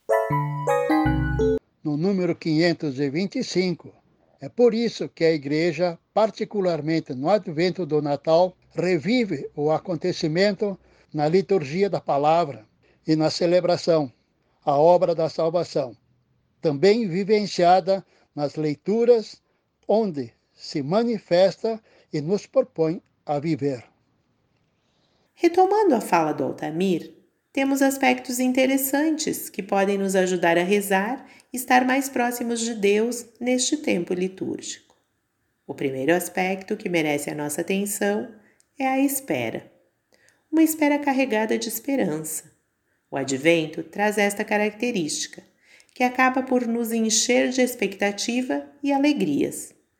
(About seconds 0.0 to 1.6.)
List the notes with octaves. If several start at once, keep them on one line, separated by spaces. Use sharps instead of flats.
A4 C#5 E5 F5 A5 B5
D3 B5
B4 C#5 G#5 C#6 D#6 A#6
D#4 G5 G#5 C6 B6
B1 C3 D#3 G#5 F#6
C4 A4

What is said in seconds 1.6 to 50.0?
no número 525, é por isso que a Igreja, particularmente no advento do Natal, revive o acontecimento na liturgia da palavra e na celebração, a obra da salvação, também vivenciada nas leituras onde se manifesta e nos propõe a viver. Retomando a fala do Altamir, temos aspectos interessantes que podem nos ajudar a rezar e estar mais próximos de Deus neste tempo litúrgico. O primeiro aspecto que merece a nossa atenção é a espera. Uma espera carregada de esperança. O advento traz esta característica que acaba por nos encher de expectativa e alegrias.